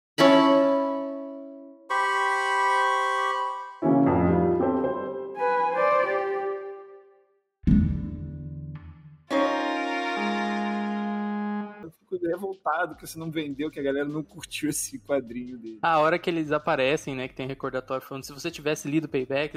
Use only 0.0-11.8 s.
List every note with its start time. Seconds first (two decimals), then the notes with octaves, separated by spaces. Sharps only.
0.18 C#4 E4 A5 B5
1.90 G4 C5 B5 C#6
3.82 C#3 E3 A#3 C#4 E4
4.06 A1 F2
4.28 G3 D#4 F4
4.60 C4 G4 A4 C5
4.84 G3 C5
5.36 B4 G#5
5.73 C5 D5
6.07 G4
7.67 E2 D3
9.31 C#4 D#4 F4 A#4 C5
10.17 G#3